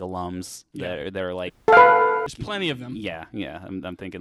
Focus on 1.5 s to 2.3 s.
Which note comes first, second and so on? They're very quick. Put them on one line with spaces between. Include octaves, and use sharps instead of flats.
A4 F5 B4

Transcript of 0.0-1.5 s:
alums that are, that are like